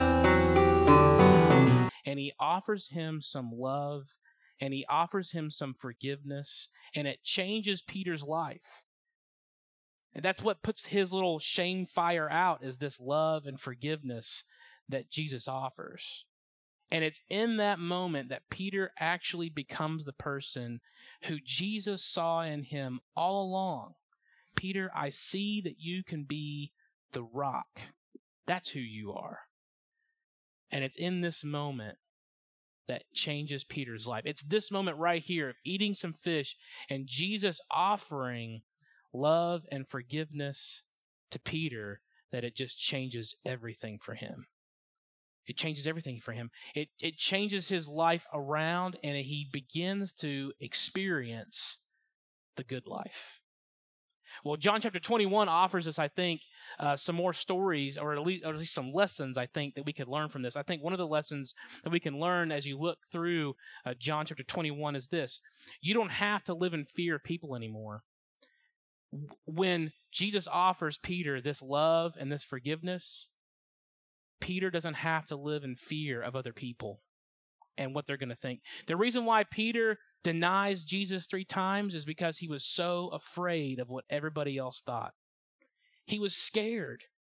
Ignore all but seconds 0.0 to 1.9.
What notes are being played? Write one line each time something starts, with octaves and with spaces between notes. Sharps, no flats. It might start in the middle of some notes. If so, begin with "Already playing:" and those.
Already playing: E2 E3 C4
F#3
G4
D3
F#2 F#3 B3
E2 E3
C3 F#3
B2